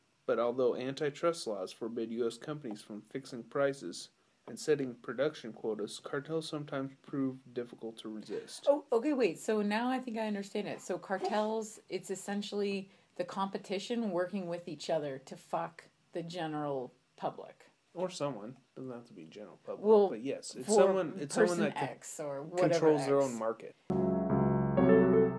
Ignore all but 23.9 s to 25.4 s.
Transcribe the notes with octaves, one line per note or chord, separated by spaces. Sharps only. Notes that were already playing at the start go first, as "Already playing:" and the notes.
Already playing: C#2 C#3 F#3 E5
C#2 C#3 F#3
C2 C3 F#3 C#5
A4
F#4
A4